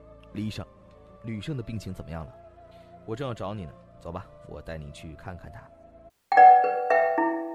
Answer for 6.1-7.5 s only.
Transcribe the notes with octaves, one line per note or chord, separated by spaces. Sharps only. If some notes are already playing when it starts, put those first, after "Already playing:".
G5
B4 D5 F#5
B4
B4 E5 G5
E4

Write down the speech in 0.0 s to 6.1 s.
李医生，吕胜的病情怎么样了？我正要找你呢。走吧，我带你去看看他。